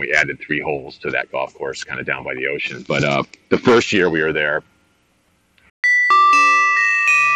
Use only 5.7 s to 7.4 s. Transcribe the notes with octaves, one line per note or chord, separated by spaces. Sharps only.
B6
D6
E7
A#6
D#7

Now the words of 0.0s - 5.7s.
We added three holes to that golf course, kind of down by the ocean. But uh, the first year we were there,